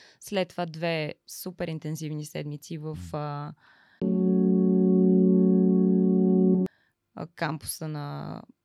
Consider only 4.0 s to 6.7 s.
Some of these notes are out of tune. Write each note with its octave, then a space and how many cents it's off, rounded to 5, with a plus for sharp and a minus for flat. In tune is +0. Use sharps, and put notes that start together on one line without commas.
F#3 +0 A3 +0 C#4 +0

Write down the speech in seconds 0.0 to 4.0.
След това две супер интензивни седмици в а,